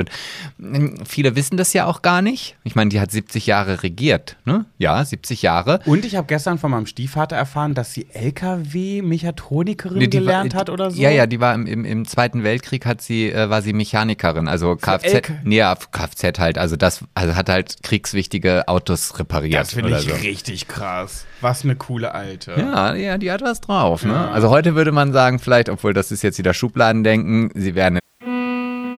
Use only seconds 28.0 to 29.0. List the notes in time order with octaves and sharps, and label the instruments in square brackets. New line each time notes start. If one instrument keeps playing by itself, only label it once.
[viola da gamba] B3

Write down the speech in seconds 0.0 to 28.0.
Und ähm, viele wissen das ja auch gar nicht. Ich meine, die hat 70 Jahre regiert, ne? Ja, 70 Jahre. Und ich habe gestern von meinem Stiefvater erfahren, dass sie LKW-Mechatronikerin Nee, gelernt war, hat oder so. Ja, ja, die war im, im, im Zweiten Weltkrieg hat sie, äh, war sie Mechanikerin, also Kfz, nee, ja, Kfz halt, also das, also hat halt kriegswichtige Autos repariert Das finde ich so. richtig krass. Was eine coole Alte. Ja, ja, die hat was drauf, ne? Ja. Also heute würde man sagen, vielleicht, obwohl das ist jetzt wieder Schubladendenken, sie wäre eine